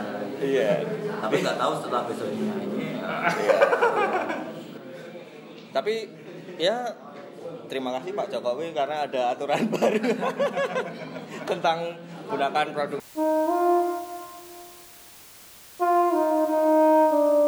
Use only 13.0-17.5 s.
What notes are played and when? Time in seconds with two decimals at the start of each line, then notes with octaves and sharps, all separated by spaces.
13.17 D#4
13.50 F4
15.81 F4
16.13 D#4
16.47 D#4
17.12 D4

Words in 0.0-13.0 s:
Iya. Tapi nggak tahu setelah besoknya ini. Tapi ya terima kasih Pak Jokowi karena ada aturan baru tentang gunakan produk